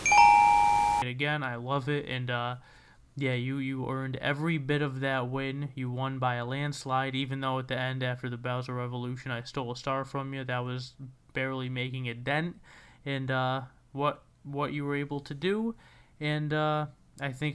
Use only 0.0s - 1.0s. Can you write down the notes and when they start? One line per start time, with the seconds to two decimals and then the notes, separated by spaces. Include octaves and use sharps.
0.06 D7
0.12 G#5
0.18 A#5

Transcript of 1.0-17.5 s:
it again. I love it. And uh yeah you you earned every bit of that win. You won by a landslide. Even though at the end after the Bowser Revolution I stole a star from you that was barely making a dent. And uh what what you were able to do. And uh I think